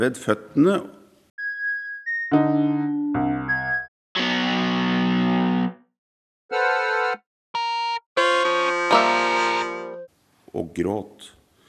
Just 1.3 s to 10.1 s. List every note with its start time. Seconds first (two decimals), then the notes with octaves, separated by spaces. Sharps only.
1.38 G#6
2.06 A#6
2.32 D3 D4 D#4
3.14 C2
3.48 G#6
4.16 F#3 B3
6.52 A4 B4 C5 F#5 E6 F6
7.55 A#4
8.17 C#4 F4 C5 C#5
8.45 F3
8.91 G3 A#3 G#4 A#4 E5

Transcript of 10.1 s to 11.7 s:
og gråt.